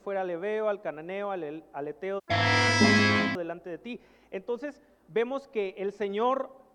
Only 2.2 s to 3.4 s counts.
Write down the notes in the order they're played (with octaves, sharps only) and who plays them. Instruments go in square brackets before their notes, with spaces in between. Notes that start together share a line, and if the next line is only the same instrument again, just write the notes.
[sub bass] G#2 [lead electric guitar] B3 F5 [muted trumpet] E4
[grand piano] G#3 [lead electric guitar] C4 F5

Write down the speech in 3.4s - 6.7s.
delante de ti. Entonces vemos que el Señor,